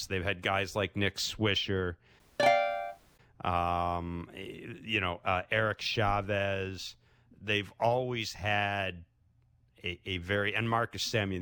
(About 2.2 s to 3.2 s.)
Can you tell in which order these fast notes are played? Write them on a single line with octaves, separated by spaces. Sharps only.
D5 G5 F5